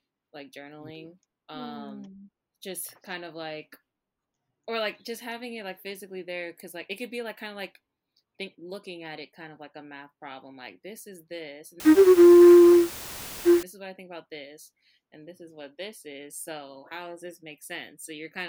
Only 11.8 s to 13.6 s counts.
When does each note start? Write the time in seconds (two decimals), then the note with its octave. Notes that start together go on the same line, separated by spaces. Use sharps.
11.85 D#4
11.96 G4
12.05 F#4
12.16 F4
13.45 F4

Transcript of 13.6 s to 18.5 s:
this is what I think about this and this is what this is so how does this make sense so you're kind